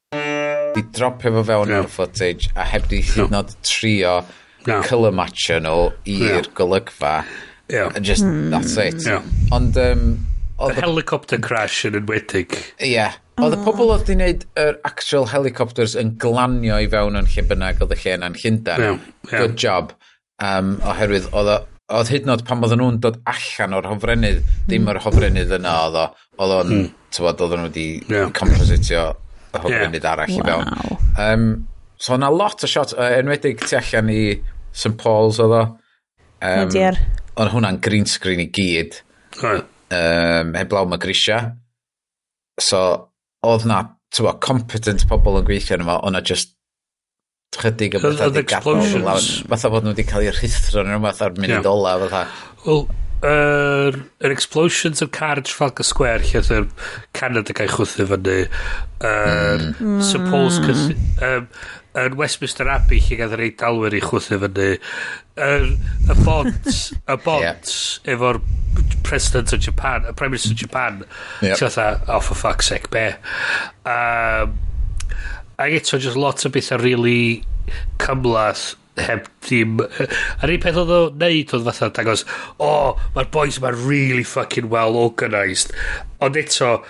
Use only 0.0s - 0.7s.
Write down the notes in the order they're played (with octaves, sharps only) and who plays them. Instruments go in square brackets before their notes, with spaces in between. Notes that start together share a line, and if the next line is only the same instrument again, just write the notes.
[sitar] D3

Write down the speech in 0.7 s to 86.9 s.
di dropio fo fewn yeah. o'r footage a heb di hyd yn no. trio no. colour matio nhw i'r yeah. golygfa Yeah. And just, mm. that's it. Yeah. Ond, um, The helicopter crash yn enwedig. Ie. Yeah. Oedd y oh. pobl oedd wedi gwneud yr actual helicopters yn glanio i fewn yn lle bynnag oedd y lle yna'n Llundain. Yeah, yeah. Good job. Um, oherwydd oedd oedd hyd yn oed pan oedden nhw'n dod allan o'r hofrenydd, dim hmm. yr hofrennydd yna oedd o, oedd o'n, mm. tywod, oedden nhw wedi yeah. compositio y hofrennydd yeah. arall wow. i fewn. Um, so o'na lot o shots, uh, enwedig tu allan i St Paul's oedd o, Um, oh Ond hwnna'n green screen i gyd. Oh. Um, heblaw mae grisia. So, oedd na, tywa, competent pobl yn gweithio yma, ond na just chydig o bethau wedi gadw. Fatha bod nhw wedi cael eu rhithro yn rhywbeth ar munud yeah. ola, fatha. Wel, yr er, er explosions yn car Trafalgar Square lle oedd yr Canada gael chwthu fyny er, mm. mm. suppose um, yn Westminster Abbey lle gael yr eidalwyr i chwthu fyny. Yr, y bont y bont efo'r President of Japan y Prime Minister of Japan yep. ti'n fatha oh for fuck's sake be? Um, ac eto just lot o bethau really cymlaeth heb ddim a'r un peth oedd o neud oedd fatha dangos o oh, mae'r boys yma really fucking well organised ond eto